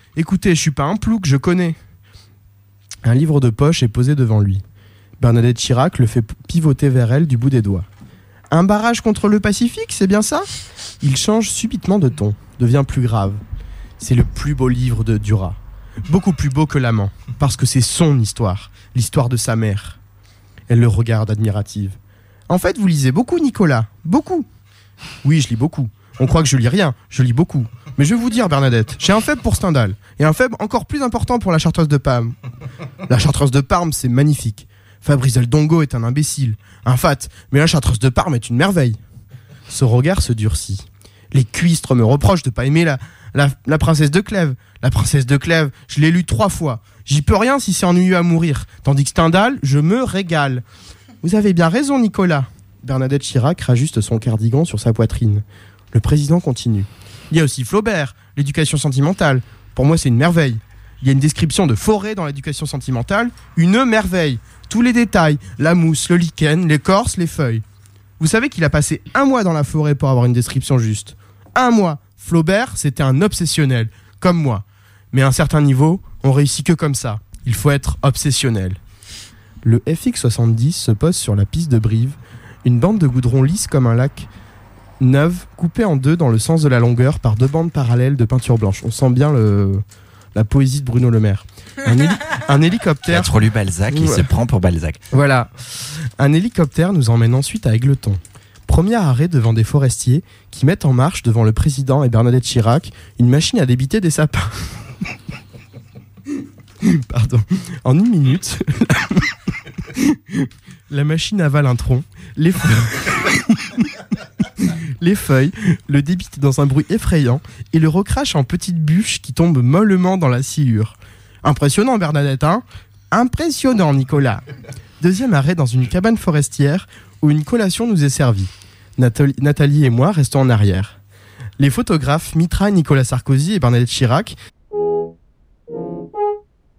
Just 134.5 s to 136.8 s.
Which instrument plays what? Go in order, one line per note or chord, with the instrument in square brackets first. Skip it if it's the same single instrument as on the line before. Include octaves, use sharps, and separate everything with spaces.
[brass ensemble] E2 E3 G#4
E2 C#3 F3 A#4
G#4